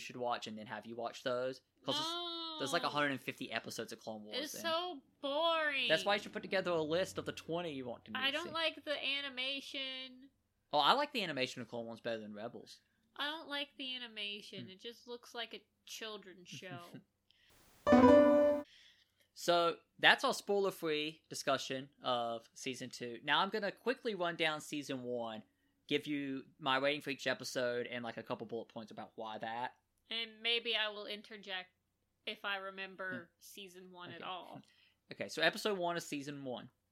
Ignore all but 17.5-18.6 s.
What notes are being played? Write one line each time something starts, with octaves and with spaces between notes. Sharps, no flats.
D5
B3
C4
B4
D4